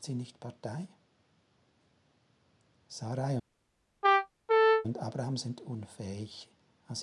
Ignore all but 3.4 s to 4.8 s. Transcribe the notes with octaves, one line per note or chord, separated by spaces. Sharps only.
G4
A4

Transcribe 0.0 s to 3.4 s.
sie nicht Partei? Sarai